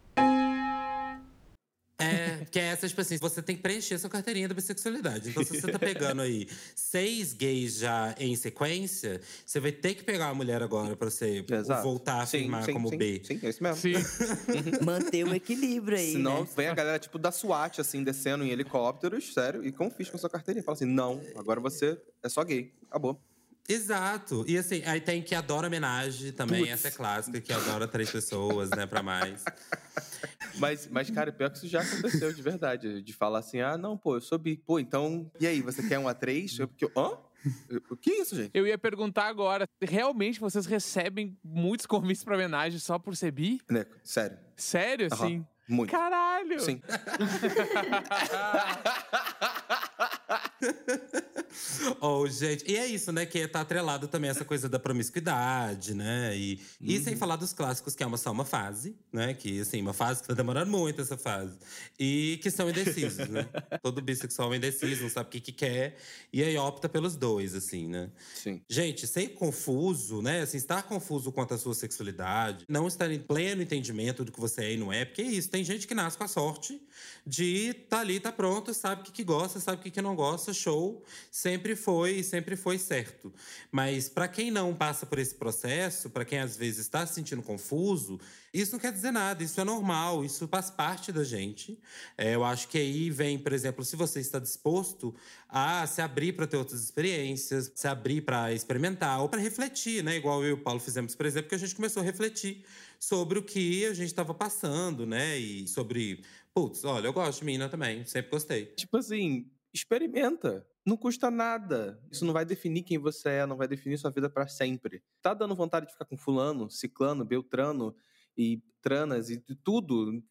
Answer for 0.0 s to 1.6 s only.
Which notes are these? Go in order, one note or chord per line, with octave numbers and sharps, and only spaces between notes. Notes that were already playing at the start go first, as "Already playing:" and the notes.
C4 G#5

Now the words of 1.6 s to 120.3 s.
É, que é essa, tipo assim, você tem que preencher sua carteirinha da bissexualidade. Então, se você tá pegando aí seis gays já em sequência, você vai ter que pegar uma mulher agora pra você Exato. voltar a Sim, afirmar sim, como sim, B. Sim, é isso mesmo. Sim. Manter o equilíbrio aí, Senão né? vem a galera, tipo, da SWAT, assim, descendo em helicópteros, sério, e confisca sua carteirinha. Fala assim, não, agora você é só gay. Acabou. Exato. E assim, aí tem que adora homenagem também, Putz. essa é clássica, que adora três pessoas, né, pra mais. Mas, mas, cara, pior que isso já aconteceu de verdade. De falar assim, ah, não, pô, eu sou bi. Pô, então, e aí, você quer um A3? Eu, porque hã? O que é isso, gente? Eu ia perguntar agora, realmente vocês recebem muitos convites pra homenagem só por ser bi? Neco, sério. Sério, Aham, assim? muito. Caralho! Sim. Oh, gente. E é isso, né? Que tá atrelado também essa coisa da promiscuidade, né? E, e Uhum. sem falar dos clássicos, que é uma, só uma fase, né? Que, assim, uma fase que tá demorando muito essa fase. E que são indecisos, né? Todo bissexual é indeciso, não sabe o que, que quer. E aí opta pelos dois, assim, né? Sim. Gente, ser confuso, né? Assim, estar confuso quanto à sua sexualidade, não estar em pleno entendimento do que você é e não é, porque é isso. Tem gente que nasce com a sorte de tá ali, tá pronto, sabe o que, que gosta, sabe o que, que não gosta, show. Sempre foi, sempre foi certo. Mas para quem não passa por esse processo, para quem às vezes está se sentindo confuso, isso não quer dizer nada, isso é normal, isso faz parte da gente. É, eu acho que aí vem, por exemplo, se você está disposto a se abrir para ter outras experiências, se abrir para experimentar ou para refletir, né? Igual eu e o Paulo fizemos, por exemplo, que a gente começou a refletir sobre o que a gente estava passando, né? E sobre, putz, olha, eu gosto de mina também, sempre gostei. Tipo assim, experimenta. Não custa nada. Isso não vai definir quem você é, não vai definir sua vida pra sempre. Tá dando vontade de ficar com fulano, ciclano, beltrano e tranas e tudo?